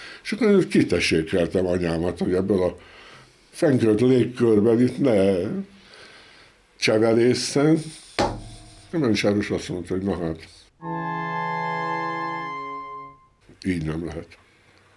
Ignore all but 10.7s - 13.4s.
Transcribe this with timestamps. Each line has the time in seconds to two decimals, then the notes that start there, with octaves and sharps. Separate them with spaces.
10.83 C#3 E3 G#5 A5 C6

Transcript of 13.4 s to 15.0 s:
így nem lehet.